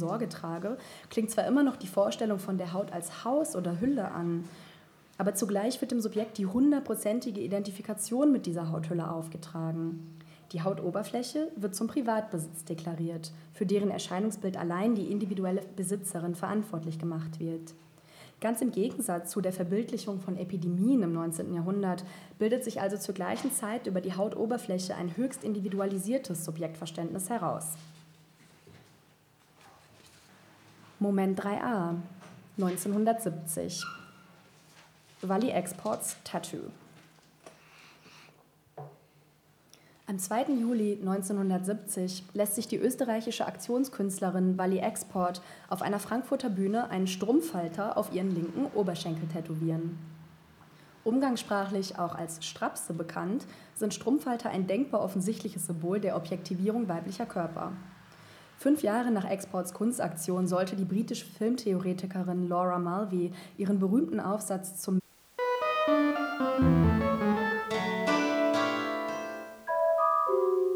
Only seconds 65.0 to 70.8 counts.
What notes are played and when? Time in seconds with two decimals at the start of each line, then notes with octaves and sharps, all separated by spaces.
65.39 B4
65.62 D#5
65.88 D4
66.16 F5
66.40 C4
66.61 E2
66.83 A3
67.01 C#5
67.21 G#3
67.37 A4
67.71 F#3 A3
68.07 A3 D4 E4 B4 C5 D5
68.53 E4 F4 G4 C#5
69.08 C5
69.67 D5 E5 B5 G#6
69.98 B5 D6 D#6
70.27 F#4 G4 C5